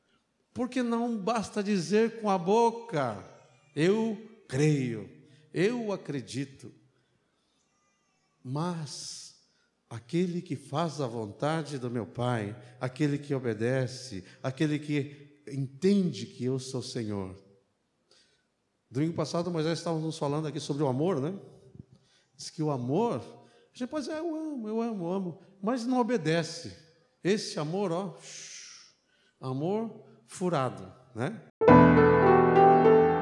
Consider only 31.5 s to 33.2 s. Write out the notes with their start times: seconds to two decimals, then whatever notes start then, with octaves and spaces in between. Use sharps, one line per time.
31.61 A4
31.68 E2 B2 A3 D4 B4
31.97 A4
32.22 G4
32.26 F#4
32.56 G4
32.85 A4